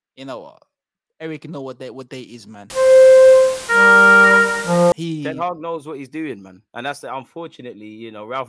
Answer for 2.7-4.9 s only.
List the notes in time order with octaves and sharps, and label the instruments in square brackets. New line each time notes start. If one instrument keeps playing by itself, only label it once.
[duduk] C5
[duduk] G3 [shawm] A#4
[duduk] F3